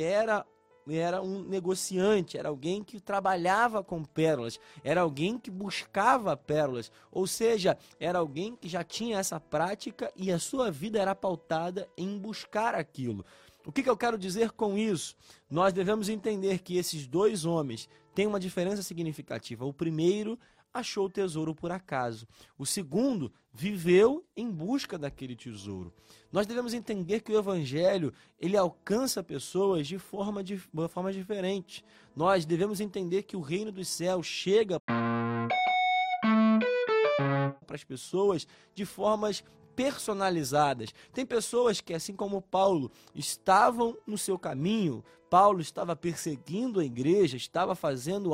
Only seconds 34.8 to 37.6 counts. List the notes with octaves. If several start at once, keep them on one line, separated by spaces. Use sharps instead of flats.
A#2
F#5
F#5
A3
B4
A4
D5
C#3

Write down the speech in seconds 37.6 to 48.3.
para as pessoas de formas personalizadas. Tem pessoas que, assim como Paulo, estavam no seu caminho, Paulo estava perseguindo a igreja, estava fazendo